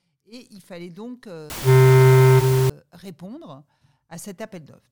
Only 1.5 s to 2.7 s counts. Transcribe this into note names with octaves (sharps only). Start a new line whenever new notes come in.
C3
C3